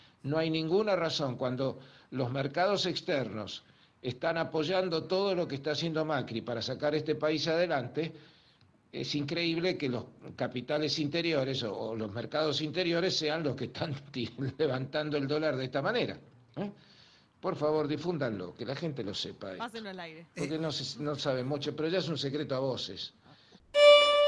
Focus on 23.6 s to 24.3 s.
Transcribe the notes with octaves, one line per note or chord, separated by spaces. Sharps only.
D5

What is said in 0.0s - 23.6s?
No hay ninguna razón cuando los mercados externos están apoyando todo lo que está haciendo Macri para sacar este país adelante, es increíble que los capitales interiores o, o los mercados interiores sean los que están levantando el dólar de esta manera. ¿eh? Por favor, difúndanlo, que la gente lo sepa. esto. Pásenlo al aire. Porque no, se, no sabe mucho, pero ya es un secreto a voces.